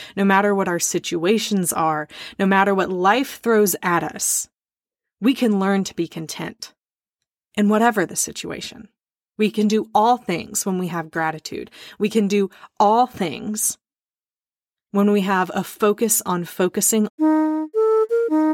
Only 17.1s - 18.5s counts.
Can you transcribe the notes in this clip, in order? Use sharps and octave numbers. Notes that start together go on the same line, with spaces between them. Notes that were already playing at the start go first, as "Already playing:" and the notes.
D#4
A4
A#4
D#4